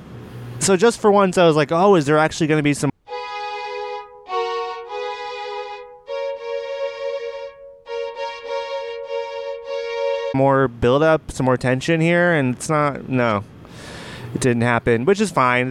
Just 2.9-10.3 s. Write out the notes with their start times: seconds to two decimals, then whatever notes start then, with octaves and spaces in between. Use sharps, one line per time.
3.10 G#4 B4
4.29 F#4 A#4
4.89 G#4 B4
6.08 A#4 C#5
6.38 A#4 C#5
7.87 A#4 C#5
8.16 A#4 C#5
8.46 A#4 C#5
9.06 A#4 C#5
9.65 A#4 C#5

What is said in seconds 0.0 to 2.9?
so just for once, I was like, oh, is there actually going to be some